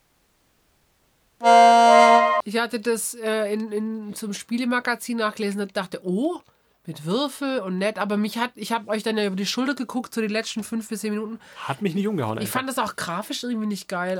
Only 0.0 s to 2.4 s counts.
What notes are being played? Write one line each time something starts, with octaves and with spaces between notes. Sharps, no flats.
A#3 C5 F5
D#5 F5 C6